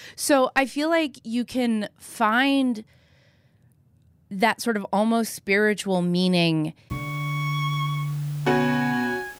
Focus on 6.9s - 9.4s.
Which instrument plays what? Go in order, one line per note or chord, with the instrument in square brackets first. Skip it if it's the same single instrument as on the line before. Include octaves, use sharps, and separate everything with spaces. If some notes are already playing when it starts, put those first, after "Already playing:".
[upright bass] D3 [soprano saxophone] C#6
[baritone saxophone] B2 [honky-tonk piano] C#4 F#4 [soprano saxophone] G#5